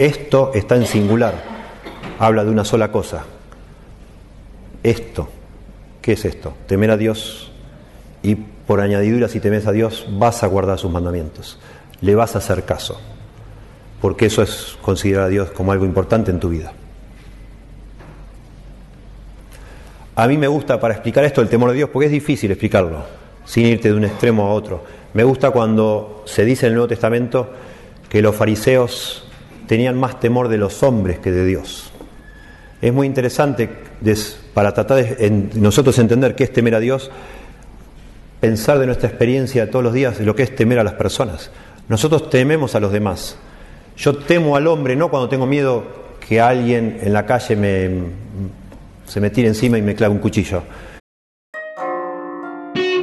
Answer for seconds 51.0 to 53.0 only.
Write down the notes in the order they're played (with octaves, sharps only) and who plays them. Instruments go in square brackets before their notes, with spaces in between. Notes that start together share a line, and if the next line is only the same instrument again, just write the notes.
[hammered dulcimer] D#5
D3 F3 F#3
F5
[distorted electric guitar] F#4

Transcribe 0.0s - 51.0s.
Esto está en singular, habla de una sola cosa. Esto, ¿qué es esto? Temer a Dios y por añadidura, si temes a Dios, vas a guardar sus mandamientos, le vas a hacer caso porque eso es considerar a Dios como algo importante en tu vida. A mí me gusta para explicar esto el temor de Dios, porque es difícil explicarlo, sin irte de un extremo a otro. Me gusta cuando se dice en el Nuevo Testamento que los fariseos tenían más temor de los hombres que de Dios. Es muy interesante para tratar de nosotros entender qué es temer a Dios, pensar de nuestra experiencia todos los días lo que es temer a las personas. Nosotros tememos a los demás, yo temo al hombre no cuando tengo miedo que alguien en la calle me, se me tire encima y me clave un cuchillo,